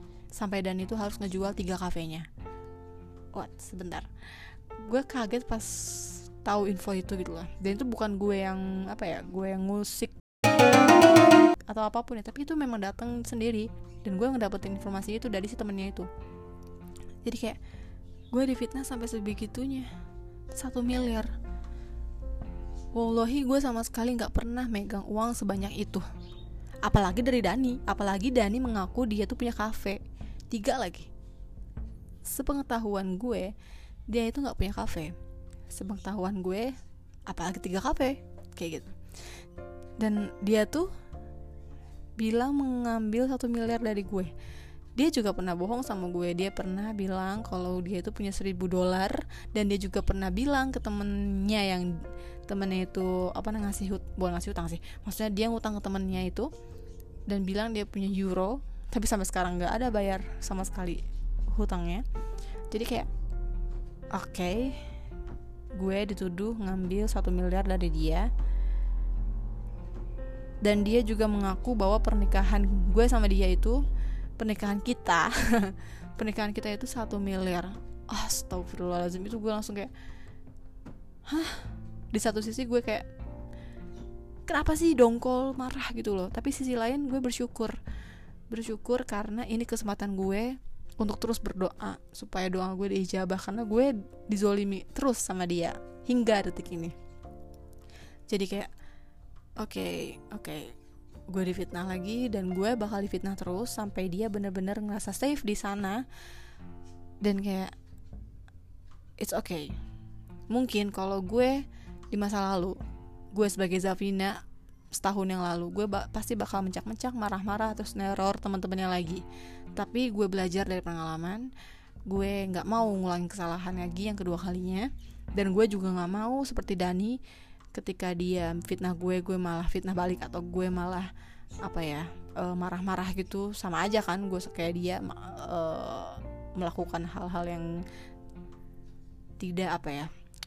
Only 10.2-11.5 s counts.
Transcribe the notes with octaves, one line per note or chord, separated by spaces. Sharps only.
C#4 D#4
B3 C#4
C4 D4
D#4 F4
E4 F#4
D#4 F4
D#4 F4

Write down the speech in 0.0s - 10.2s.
sampai Dani itu harus ngejual tiga kafenya. What? Sebentar. Gue kaget pas tahu info itu gitu lah dan itu bukan gue yang apa ya gue yang ngusik